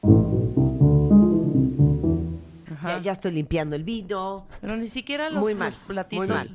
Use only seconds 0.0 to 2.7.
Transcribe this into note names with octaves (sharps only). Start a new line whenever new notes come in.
G#2
A1 A2
B1 B2
C2 C3
D2 D3
G#3
F3
E3
D3
C2 C3
D2 D3
E2 E3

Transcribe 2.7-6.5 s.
ya, ya estoy limpiando el vino. Pero ni siquiera los, Muy mal, los platillos muy mal.